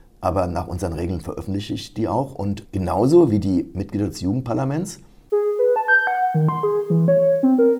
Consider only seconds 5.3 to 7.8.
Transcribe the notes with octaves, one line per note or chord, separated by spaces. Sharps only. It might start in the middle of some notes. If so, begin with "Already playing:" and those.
G#4
B4
A5
G6
F#5
D#3
C6
G#4
E3
C#5
C4
A#4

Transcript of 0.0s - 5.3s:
Aber nach unseren Regeln veröffentliche ich die auch. Und genauso wie die Mitglieder des Jugendparlaments